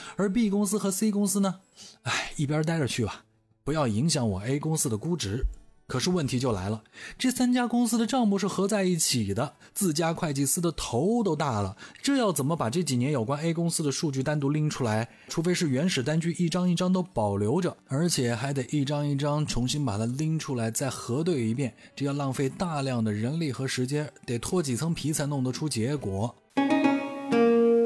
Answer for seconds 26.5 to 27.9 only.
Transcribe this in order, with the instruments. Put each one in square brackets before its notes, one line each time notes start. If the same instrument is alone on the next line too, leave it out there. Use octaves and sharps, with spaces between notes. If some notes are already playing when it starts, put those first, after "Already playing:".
[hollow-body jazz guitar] C#4
D#4
C#4
A#3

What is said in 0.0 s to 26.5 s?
而 B 公司和 C 公司呢，哎，一边待着去吧，不要影响我 A 公司的估值。可是问题就来了，这三家公司的账目是合在一起的，自家会计师的头都大了，这要怎么把这几年有关 A 公司的数据单独拎出来？除非是原始单据一张一张都保留着，而且还得一张一张重新把它拎出来再核对一遍，这要浪费大量的人力和时间，得脱几层皮才弄得出结果。